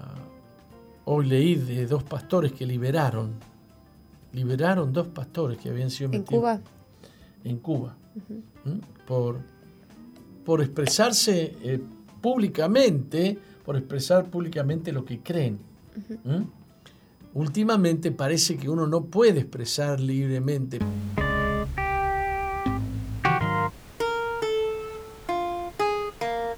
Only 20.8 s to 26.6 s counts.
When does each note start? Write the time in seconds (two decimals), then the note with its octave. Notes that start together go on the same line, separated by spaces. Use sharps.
20.81 G2 G#3
21.18 D1 C2 C#3 G#3 D5
21.78 G4
22.66 A1 G#2 C4
23.25 C3 D#3 E3 F#4 G4
23.41 G#2 D#3 F#3 A#4 F5 C6
24.00 A#4
24.42 A4
25.29 F4
25.79 G#4
26.21 A#3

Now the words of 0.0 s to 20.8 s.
hoy leí de dos pastores que liberaron. Liberaron dos pastores que habían sido metidos. ¿En Cuba? En Cuba. por, por expresarse eh, públicamente, por expresar públicamente lo que creen. Últimamente parece que uno no puede expresar libremente.